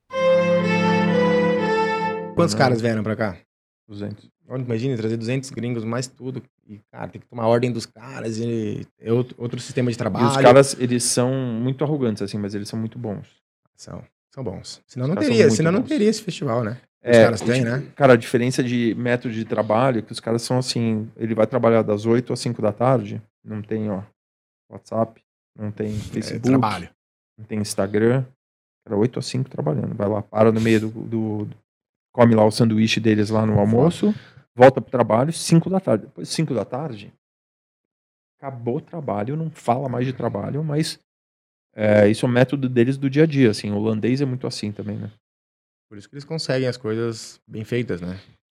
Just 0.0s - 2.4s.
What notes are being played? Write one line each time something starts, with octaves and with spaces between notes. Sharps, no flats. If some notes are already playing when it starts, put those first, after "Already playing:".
G#2 F3 C5
A4
B4
A4